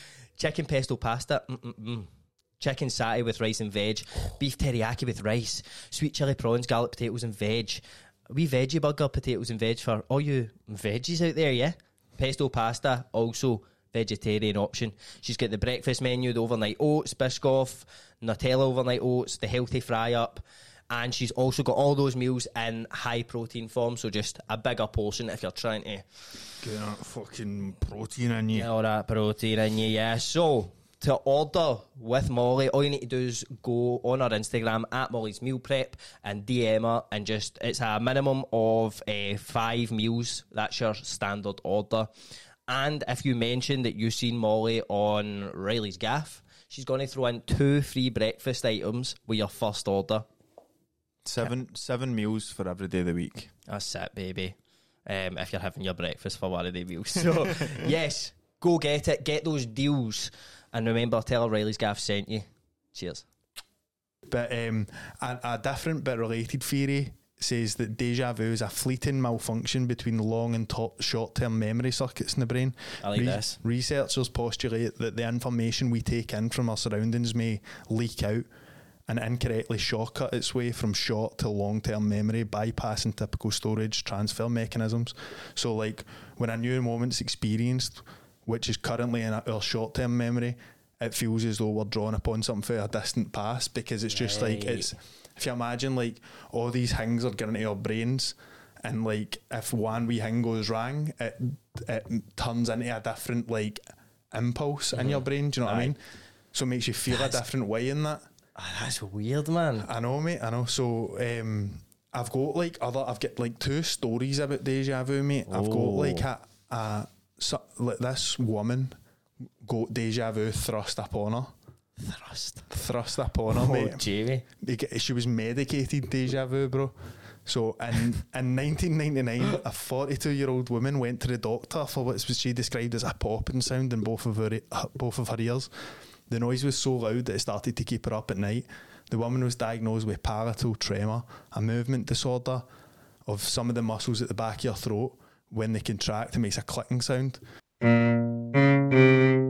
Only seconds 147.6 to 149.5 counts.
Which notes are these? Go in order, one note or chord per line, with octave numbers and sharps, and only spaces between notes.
A#2
C#3
C3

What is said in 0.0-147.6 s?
Chicken pesto pasta. Mm-mm-mm. Chicken satay with rice and veg. Beef teriyaki with rice. Sweet chili prawns, garlic potatoes and veg. Wee veggie burger, potatoes and veg for all you veggies out there, yeah? Pesto pasta, also vegetarian option. She's got the breakfast menu, the overnight oats, Biscoff, Nutella overnight oats, the healthy fry up. And she's also got all those meals in high protein form, so just a bigger portion if you're trying to Get that fucking protein in you. get all that protein in you, yeah. So to order with Molly, all you need to do is go on our Instagram at Molly's Meal Prep and DM her, and just it's a minimum of uh, five meals. That's your standard order. And if you mention that you've seen Molly on Reilly's Gaff, she's going to throw in two free breakfast items with your first order. Seven seven meals for every day of the week. That's it, baby. Um, if you're having your breakfast for one of the meals. So, yes, go get it. Get those deals. And remember, tell O'Reilly's Gaff sent you. Cheers. But um, a, a different but related theory says that deja vu is a fleeting malfunction between long and to- short-term memory circuits in the brain. I like this. Researchers postulate that the information we take in from our surroundings may leak out and incorrectly shortcut its way from short to long-term memory, bypassing typical storage transfer mechanisms. So, like when a new moment's experienced, which is currently in our short-term memory, it feels as though we're drawing upon something from a distant past because it's just like it's. If you imagine like all these things are getting into our brains, and like if one wee thing goes wrong, it it turns into a different like impulse in your brain. Do you know what I mean? So it makes you feel a different way in that. Ah, that's weird, man. I know, mate. I know. So um, I've got like other. I've got like two stories about deja vu, mate. I've got Oh. like a, a so, like this woman got deja vu thrust upon her. Thrust. Thrust upon her, Oh, mate. Jamie. She was medicated deja vu, bro. So in in 1999, a 42 year old woman went to the doctor for what she described as a popping sound in both of her e, both of her ears. The noise was so loud that it started to keep her up at night. The woman was diagnosed with palatal tremor, a movement disorder of some of the muscles at the back of your throat. When they contract, it makes a clicking sound.